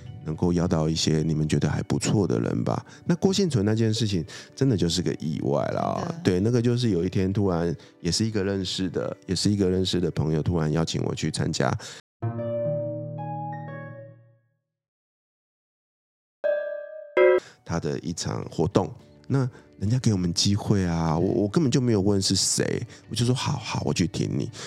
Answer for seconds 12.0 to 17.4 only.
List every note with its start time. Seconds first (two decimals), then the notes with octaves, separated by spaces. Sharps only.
12.22 A#2
12.38 D5
12.65 D#3
13.18 G#5
13.52 A#6
13.68 C#5
16.44 D5 D#5
17.17 F#4 C5 D5 E6 B6